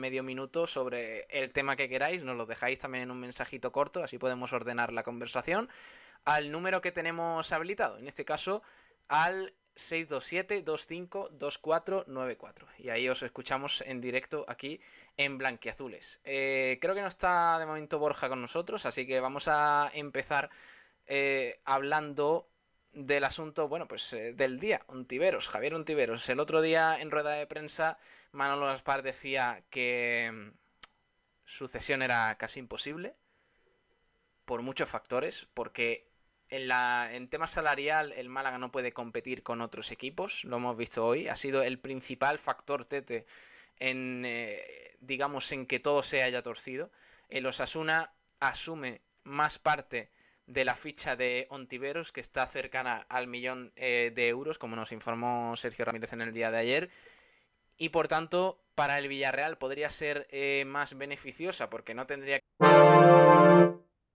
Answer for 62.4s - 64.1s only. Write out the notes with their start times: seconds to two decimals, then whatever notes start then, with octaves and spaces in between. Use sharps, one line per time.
62.60 D#3 F3 F4 A4 C5 D5